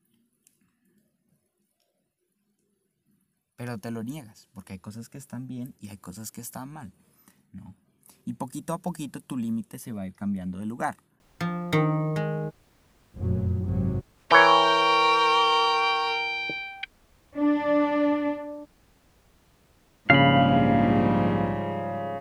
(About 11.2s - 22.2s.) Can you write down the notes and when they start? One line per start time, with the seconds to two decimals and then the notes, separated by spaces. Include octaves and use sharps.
11.40 F3
11.72 D#3
12.16 G#3
13.15 F1 F#2 A#2 F#3
13.63 G#1 C3 F#3
14.31 E3 A#4 C#5 G5 C#6
17.36 D4
20.10 A#1 G#2 C#3 F3 G3 F5 B5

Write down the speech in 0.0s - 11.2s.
pero te lo niegas, porque hay cosas que están bien y hay cosas que están mal, ¿no? Y poquito a poquito tu límite se va a ir cambiando de lugar.